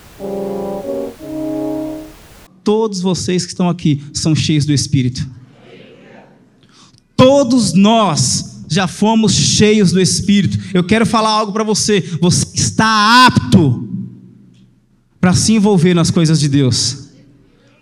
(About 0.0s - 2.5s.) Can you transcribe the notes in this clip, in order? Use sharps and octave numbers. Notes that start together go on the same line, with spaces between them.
C#3 F3 G3
B2 A#3 C#4 G4 C#5
C#3 D#4